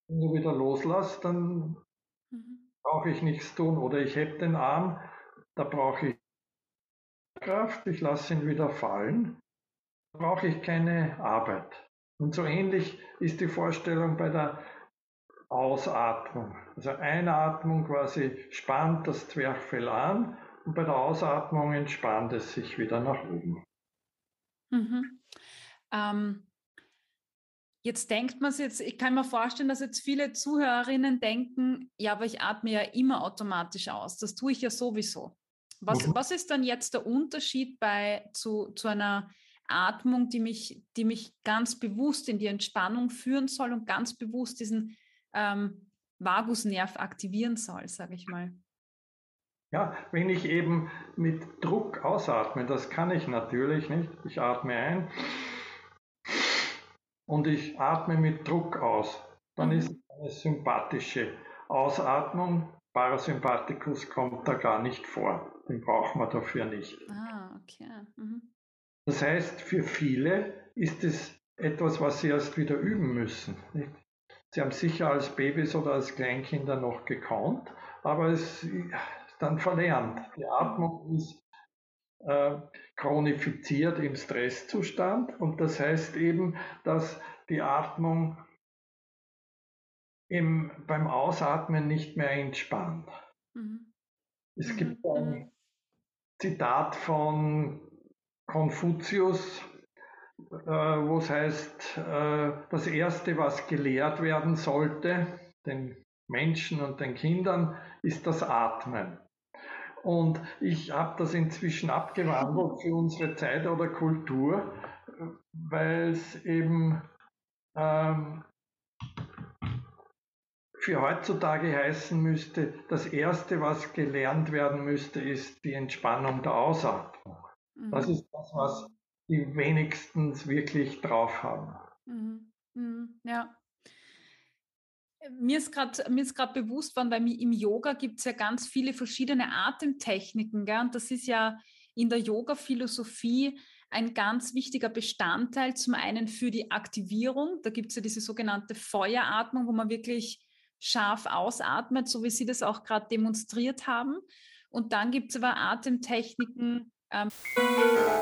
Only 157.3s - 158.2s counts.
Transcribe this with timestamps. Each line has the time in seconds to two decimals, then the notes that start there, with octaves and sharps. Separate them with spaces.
157.45 C7 C#7
157.56 A#3 B3 B4 C#6
157.78 A#4 A5 F#6 C#7
157.95 D2 G#2 A3
158.07 A4 E5 G#5